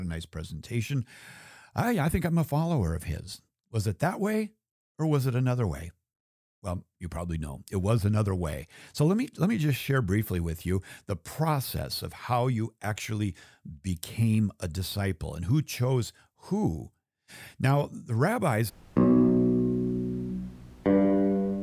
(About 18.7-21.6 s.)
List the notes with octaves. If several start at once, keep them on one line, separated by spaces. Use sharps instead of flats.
B1
G2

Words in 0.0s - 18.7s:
a nice presentation. I, I think I'm a follower of his. Was it that way or was it another way? Well, you probably know it was another way. So let me let me just share briefly with you the process of how you actually became a disciple and who chose who. Now, the rabbis